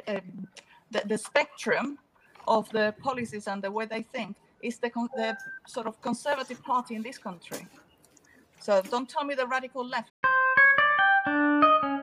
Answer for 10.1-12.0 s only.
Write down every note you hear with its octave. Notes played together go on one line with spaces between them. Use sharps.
C5
C#5
D5
G5
D4
D#5
C#4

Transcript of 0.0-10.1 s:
Eh, the, spectrum of the policies and the way they think is the, the sort of conservative party in this country. So don't tell me the radical left.